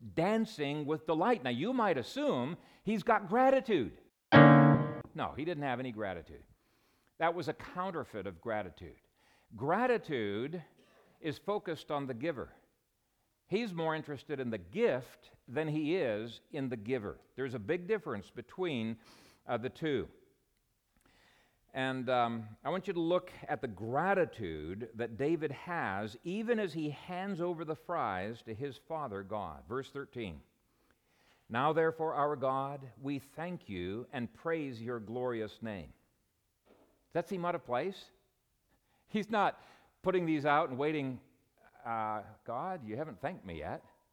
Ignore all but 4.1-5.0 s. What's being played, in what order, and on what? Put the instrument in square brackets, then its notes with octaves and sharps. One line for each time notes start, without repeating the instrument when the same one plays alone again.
[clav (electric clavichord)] D3 A#3 C#4 D#4 G5